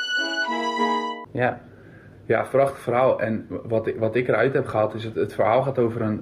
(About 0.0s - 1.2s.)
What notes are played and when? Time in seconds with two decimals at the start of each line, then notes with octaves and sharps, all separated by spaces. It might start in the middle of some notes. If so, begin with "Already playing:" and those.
Already playing: F#6
0.16 C#4 E4 G#4
0.48 A#3 E4 G#4 B5
0.77 A#3 D#4 G#4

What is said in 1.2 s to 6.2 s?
ja. Ja, prachtig verhaal. En wat ik, wat ik eruit heb gehaald is het, het verhaal gaat over een,